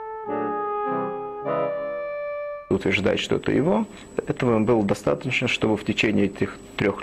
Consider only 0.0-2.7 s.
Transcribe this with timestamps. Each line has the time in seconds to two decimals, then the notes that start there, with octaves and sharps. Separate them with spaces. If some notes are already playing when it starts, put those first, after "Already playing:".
Already playing: A4
0.25 A#2 F#3 A3 D4 G#4
0.85 C3 E3 G3 C4
1.44 C#3 E3 G#3 D5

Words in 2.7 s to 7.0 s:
и утверждает, что это его, этого было достаточно, чтобы в течение этих трех